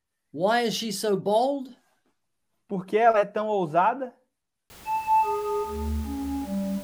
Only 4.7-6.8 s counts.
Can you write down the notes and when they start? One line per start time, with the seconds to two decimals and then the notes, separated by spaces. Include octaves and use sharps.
4.86 A5
5.24 G#4
5.66 D2
6.06 C#4
6.46 G3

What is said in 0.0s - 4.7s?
Why is she so bold? Por que ela é tão ousada?